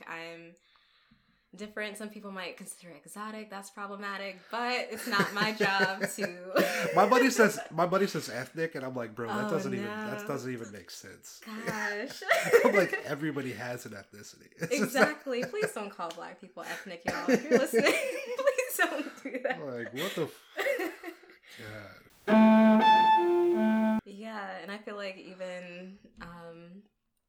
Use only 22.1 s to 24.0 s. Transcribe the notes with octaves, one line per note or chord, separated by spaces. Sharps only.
A3
A5
F4
A3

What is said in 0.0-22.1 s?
I'm different. Some people might consider it exotic. That's problematic, but it's not my job to. my buddy says my buddy says ethnic, and I'm like, bro, that Oh, doesn't even that doesn't even make sense. Gosh. I'm like everybody has an ethnicity. It's exactly. Please don't call black people ethnic, y'all. If you're listening, please don't do that. Like what the f- God.